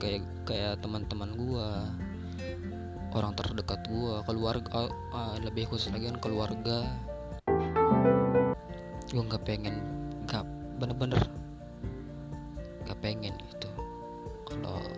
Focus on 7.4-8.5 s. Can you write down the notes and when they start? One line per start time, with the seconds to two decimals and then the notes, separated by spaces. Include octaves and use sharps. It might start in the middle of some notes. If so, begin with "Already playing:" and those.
7.47 E2 G4
7.76 A4
7.91 C3 G3
8.05 B4
8.35 B4